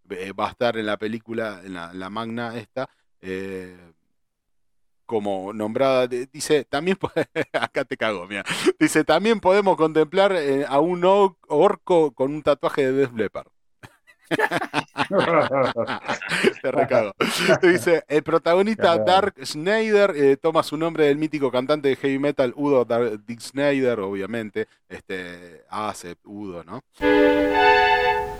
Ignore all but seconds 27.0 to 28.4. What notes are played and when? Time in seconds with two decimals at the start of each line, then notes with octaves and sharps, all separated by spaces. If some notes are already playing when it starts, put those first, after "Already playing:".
Already playing: D4 G#4 B4
27.53 G#4 B4 F#5 A5